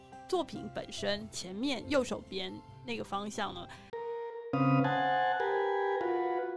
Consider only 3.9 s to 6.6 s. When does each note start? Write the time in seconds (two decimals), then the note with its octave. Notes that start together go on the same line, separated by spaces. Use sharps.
3.93 A#4
4.53 C#3 C4 C#4 B4 F5 D#6
4.84 C5 F#5 G#5 A5
5.40 G4 A#4 B4 G#5
6.01 F4 F#4 B4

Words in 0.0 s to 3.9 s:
作品本身前面右手边那个方向呢，